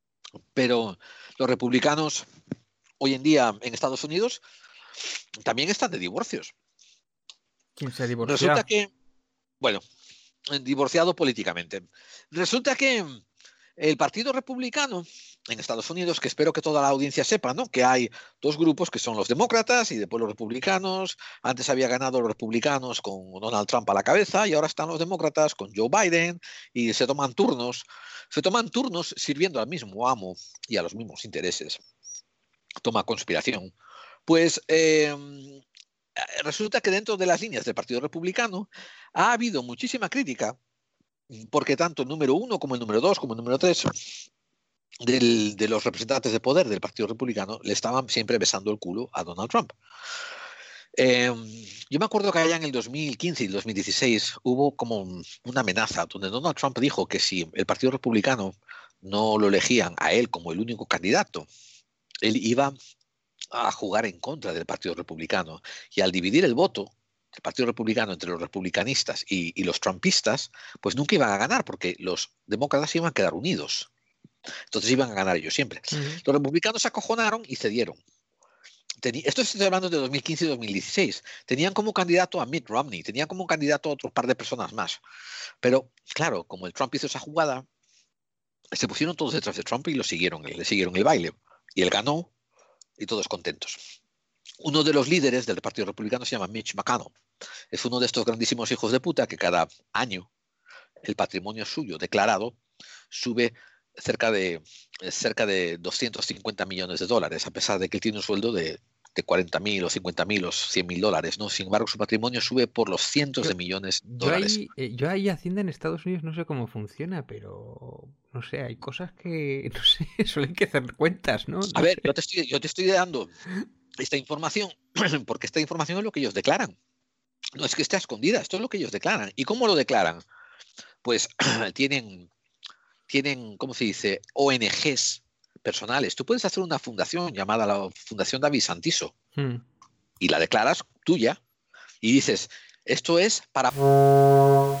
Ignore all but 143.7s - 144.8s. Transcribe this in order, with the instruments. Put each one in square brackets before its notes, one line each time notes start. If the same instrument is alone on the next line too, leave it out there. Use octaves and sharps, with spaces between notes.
[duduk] C#3